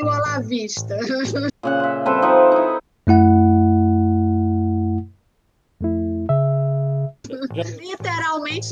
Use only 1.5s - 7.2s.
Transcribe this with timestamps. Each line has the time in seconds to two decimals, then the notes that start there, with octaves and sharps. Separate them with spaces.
1.63 A#2 C#3 F#5
1.80 F4 E5
2.06 G3 C4 A4 B4
2.22 F3 D#4 E5 F#5
2.52 D#4 E4
3.07 F#2 A3 E4 F#5
5.81 F2 A3 E4
6.29 C#3 E5